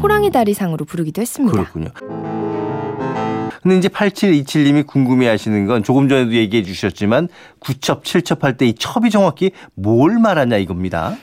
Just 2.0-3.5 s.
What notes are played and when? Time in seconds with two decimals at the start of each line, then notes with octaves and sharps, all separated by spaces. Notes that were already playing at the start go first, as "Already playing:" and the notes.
Already playing: G#3 C4
2.08 A2 E3
2.23 A2 E3
2.39 G#3
2.54 D#4
2.69 C#3
2.84 G#4
2.99 C3 E3
3.14 A2 C4
3.29 C3